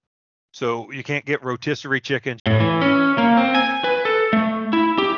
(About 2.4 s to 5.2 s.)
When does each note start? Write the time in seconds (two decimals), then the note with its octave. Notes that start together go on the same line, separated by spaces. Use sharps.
2.46 A2
2.60 E3
2.81 C#4
3.18 A#3
3.37 C4
3.55 G#5
3.84 B4
4.05 A4
4.33 A3
4.73 E4
4.98 G4